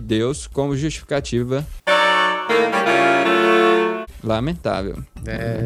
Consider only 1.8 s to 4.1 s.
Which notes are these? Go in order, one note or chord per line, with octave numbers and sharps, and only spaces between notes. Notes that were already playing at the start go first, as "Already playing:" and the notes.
F#3 D#4 A4 C#5 D5
A2 D#3 A3 A#3
G3 C#4 G4
C#3 G3 C#4 E4 F4 A#4
F#3 A3 F4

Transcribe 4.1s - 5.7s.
lamentável. É,